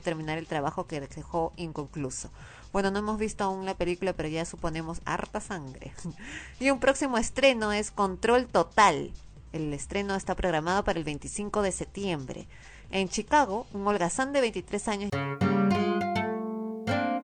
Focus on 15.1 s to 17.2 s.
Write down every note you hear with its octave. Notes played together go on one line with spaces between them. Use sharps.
C#3
C#3 G3 A#3
G#3 F4
F4
A3
A#3 C4 D4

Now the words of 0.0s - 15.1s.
terminar el trabajo que dejó inconcluso. Bueno, no hemos visto aún la película, pero ya suponemos harta sangre. y un próximo estreno es Control Total. El estreno está programado para el 25 de septiembre. En Chicago, un holgazán de 23 años